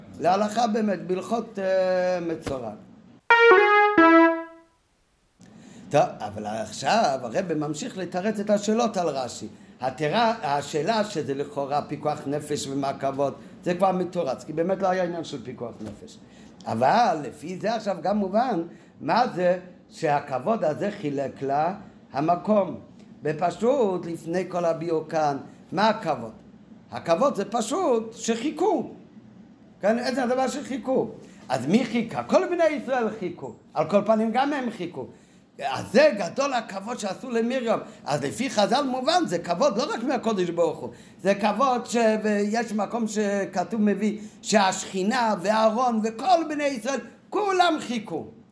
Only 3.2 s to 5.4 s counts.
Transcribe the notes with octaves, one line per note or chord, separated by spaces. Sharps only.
A#4
F#4
G#4
E4